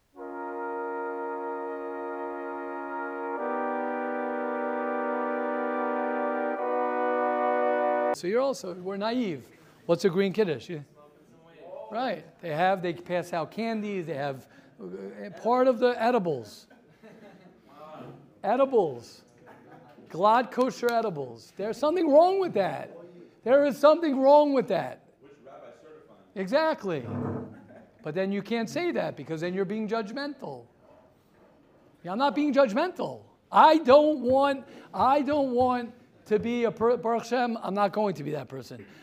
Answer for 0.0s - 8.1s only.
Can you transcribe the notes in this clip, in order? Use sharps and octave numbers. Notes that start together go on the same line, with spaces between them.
C#4 F4 A#4 D#5
B3 D#4 G4 A#4 D5
B3 D#4 F#4 B4 D5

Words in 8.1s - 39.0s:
So you're also, we're naive. What's a green kiddush? Yeah. Right. They have, they pass out candy, they have uh, part of the edibles. Edibles. Glatt kosher edibles. There's something wrong with that. There is something wrong with that. Exactly. But then you can't say that because then you're being judgmental. I'm not being judgmental. I don't want, I don't want to be a Baruch Hashem, I'm not going to be that person.